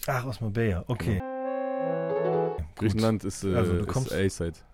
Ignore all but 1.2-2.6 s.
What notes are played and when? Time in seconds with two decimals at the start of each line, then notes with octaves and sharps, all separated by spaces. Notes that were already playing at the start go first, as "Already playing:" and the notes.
Already playing: C4 C5
1.45 C#5
1.80 E3
2.09 G#4
2.15 E3 A4
2.25 F#4
2.33 G#4